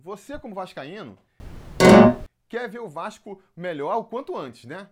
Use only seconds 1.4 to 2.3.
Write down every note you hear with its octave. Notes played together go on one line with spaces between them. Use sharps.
A#2 F#3 G#3